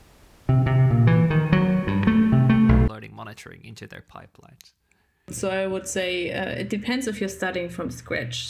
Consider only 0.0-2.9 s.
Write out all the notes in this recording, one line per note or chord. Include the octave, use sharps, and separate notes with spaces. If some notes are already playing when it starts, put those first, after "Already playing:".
C3
C3
A#2
E3
D#3
F#3
G2
A3
C3
A3
B1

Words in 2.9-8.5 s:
learning monitoring into their pipelines? So I would say uh, it depends if you're starting from scratch.